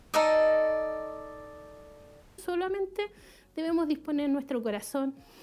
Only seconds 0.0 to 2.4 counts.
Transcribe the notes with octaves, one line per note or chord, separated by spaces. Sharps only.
D#4 A4 D5 D#5